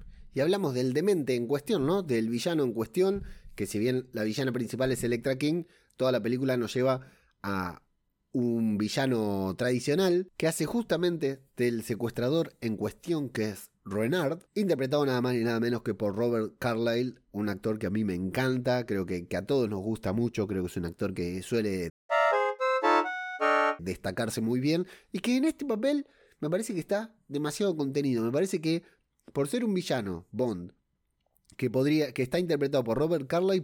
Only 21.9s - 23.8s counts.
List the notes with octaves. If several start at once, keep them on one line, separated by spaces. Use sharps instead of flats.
D5 E5 F5 A#5
G#4 C5 G#5
C5 E6
D#4 F4 A4 C#5 A5 B5
F#5
D4 A4 D#5 G5 C#6 F6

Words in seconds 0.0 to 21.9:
Y hablamos del demente en cuestión, ¿no? Del villano en cuestión, que si bien la villana principal es Electra King, toda la película nos lleva a un villano tradicional que hace justamente del secuestrador en cuestión que es Renard, interpretado nada más ni nada menos que por Robert Carlyle, un actor que a mí me encanta, creo que, a todos nos gusta mucho, creo que es un actor que suele